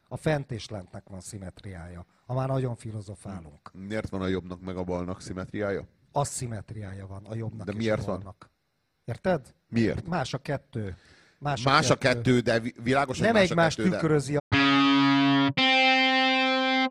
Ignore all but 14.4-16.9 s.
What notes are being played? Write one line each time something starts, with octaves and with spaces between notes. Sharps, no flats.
C#3
C4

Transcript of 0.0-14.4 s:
A fent és lentnek van szimetriája, ha már nagyon filozofálunk. Miért van a jobbnak meg a balnak szimetriája? Asszimetriája van a jobbnak De miért a balnak. van? Érted? Miért? Más a kettő. Más, más a, kettő. a kettő, de világos, Nem más egymást a kettő, tükrözi de...